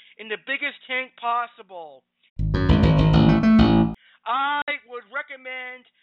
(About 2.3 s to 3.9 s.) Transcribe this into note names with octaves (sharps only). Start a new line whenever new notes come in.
G#1
F#2
G#1
G#1
G#1
A1
A3
A3
A1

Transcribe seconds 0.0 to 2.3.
in the biggest tank possible.